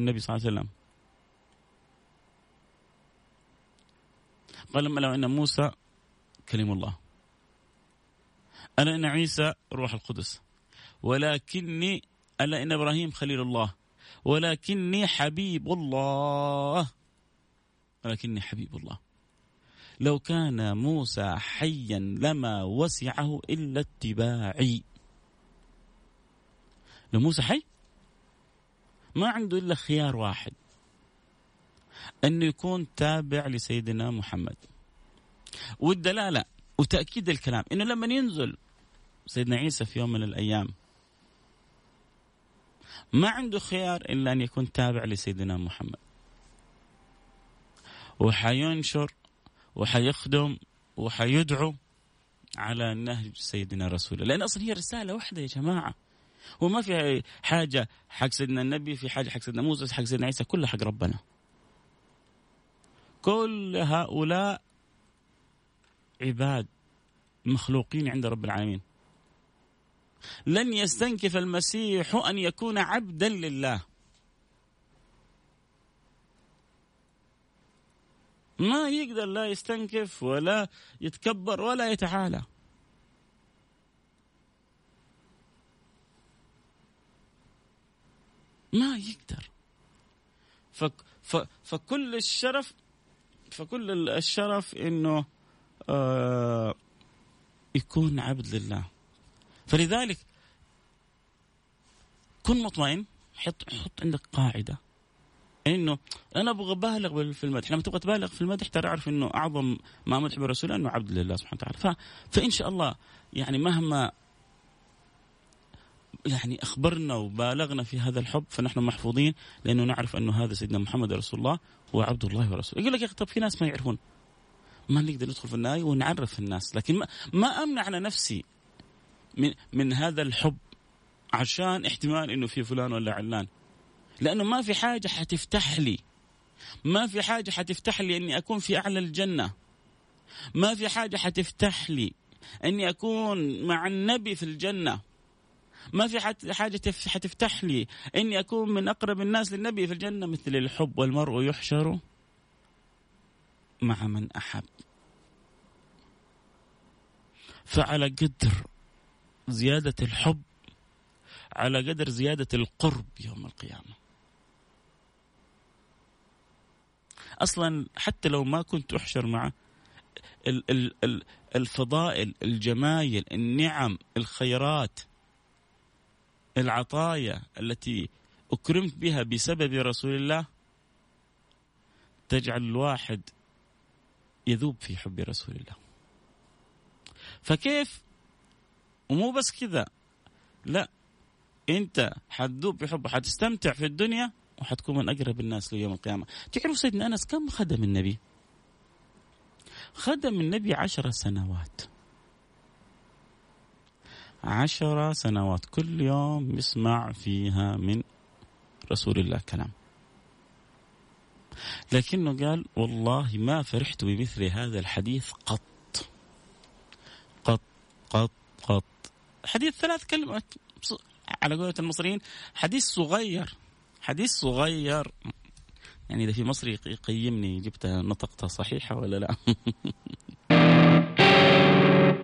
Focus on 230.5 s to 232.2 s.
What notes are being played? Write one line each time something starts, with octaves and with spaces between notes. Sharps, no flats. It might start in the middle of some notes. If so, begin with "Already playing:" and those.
Already playing: E3 B3 D4 A#4
D3 F#3 C#4 G4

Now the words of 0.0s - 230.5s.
النبي صلى الله عليه وسلم. قال لو أن موسى كلم الله. أنا إن عيسى روح القدس؟ ولكني ألا إن إبراهيم خليل الله. ولكني حبيب الله. ولكني حبيب الله. لو كان موسى حيا لما وسعه إلا اتباعي. لو موسى حي؟ ما عنده إلا خيار واحد. انه يكون تابع لسيدنا محمد. والدلالة وتأكيد الكلام إنه لما ينزل سيدنا عيسى في يوم من الأيام ما عنده خيار إلا أن يكون تابع لسيدنا محمد. وحينشر وحيخدم وحيدعو على نهج سيدنا رسول الله. لأن أصلا هي رسالة واحدة يا جماعة. وما في حاجة حق سيدنا النبي في حاجة حق سيدنا موسى حق سيدنا عيسى كلها حق ربنا. كل هؤلاء عباد مخلوقين عند رب العالمين. لن يستنكف المسيح أن يكون عبدا لله. ما يقدر لا يستنكف ولا يتكبر ولا يتعالى. ما يقدر. فك ف فكل الشرف فكل الشرف إنه آه يكون عبد لله. فلذلك كن مطمئن حط حط عندك قاعدة. إنه أنا أبغى أبالغ في المدح. لما تبغى تبالغ في المدح ترى أعرف إنه أعظم ما مدح بالرسول إنه عبد لله سبحانه وتعالى. ف... فإن شاء الله يعني مهما يعني أخبرنا وبالغنا في هذا الحب فنحن محفوظين لأنه نعرف أنه هذا سيدنا محمد رسول الله هو عبد الله ورسوله. يقول لك يا طب في ناس ما يعرفون. ما نقدر ندخل في النهاية ونعرف الناس لكن ما, ما أمنع على نفسي من من هذا الحب عشان احتمال إنه في فلان ولا علان. لأنه ما في حاجة حتفتح لي. ما في حاجة حتفتح لي إني أكون في أعلى الجنة. ما في حاجة حتفتح لي إني أكون مع النبي في الجنة. ما في حاجة حتفتح لي إني أكون من أقرب الناس للنبي في الجنة مثل الحب والمرء يحشر مع من أحب. فعلى قدر زيادة الحب على قدر زيادة القرب يوم القيامة. أصلا حتى لو ما كنت أحشر معه الفضائل الجمايل النعم الخيرات العطايا التي أكرمت بها بسبب رسول الله تجعل الواحد يذوب في حب رسول الله. فكيف ومو بس كذا. لا انت حتذوب بحبه حتستمتع في الدنيا وحتكون من أقرب الناس ليوم القيامة. تعرف سيدنا أنس كم خدم النبي؟ خدم النبي عشر سنوات. عشر سنوات كل يوم يسمع فيها من رسول الله كلام. لكنه قال والله ما فرحت بمثل هذا الحديث قط. قط قط قط. حديث ثلاث كلمات على قولة المصريين حديث صغير حديث صغير. يعني إذا في مصري يقيمني جبتها نطقتها صحيحة ولا لا؟